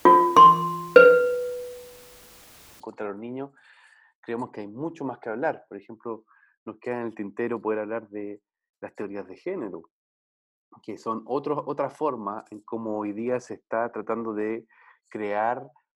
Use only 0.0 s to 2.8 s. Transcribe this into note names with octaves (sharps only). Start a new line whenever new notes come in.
F4
C6
B4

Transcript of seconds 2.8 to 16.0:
contra los niños, creemos que hay mucho más que hablar. Por ejemplo, nos queda en el tintero poder hablar de las teorías de género, que son otra forma en cómo hoy día se está tratando de crear